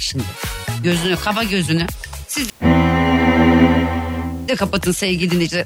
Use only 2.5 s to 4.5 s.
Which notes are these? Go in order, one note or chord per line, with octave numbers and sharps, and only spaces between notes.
E2 C4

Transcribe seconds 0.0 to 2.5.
şimdi. Gözünü kapa gözünü. Siz